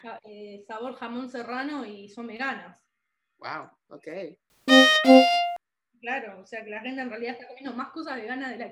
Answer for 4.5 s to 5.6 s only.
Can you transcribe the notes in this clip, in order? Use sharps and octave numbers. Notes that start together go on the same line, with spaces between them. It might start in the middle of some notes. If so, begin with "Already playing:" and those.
C4 D#5
C4 F5